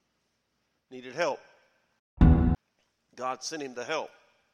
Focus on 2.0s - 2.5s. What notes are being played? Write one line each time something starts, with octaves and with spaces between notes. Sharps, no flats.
E2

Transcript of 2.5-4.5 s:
God sent him to help